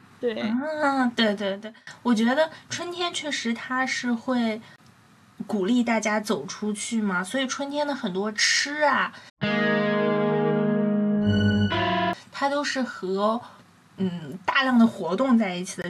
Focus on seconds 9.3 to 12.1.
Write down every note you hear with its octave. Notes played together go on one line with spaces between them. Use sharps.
D#3 G#3 A#3
G#1 G2 F#6
F#3 E4 F4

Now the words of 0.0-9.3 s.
对，嗯，对对对，我觉得春天确实它是会鼓励大家走出去嘛，所以春天的很多吃啊，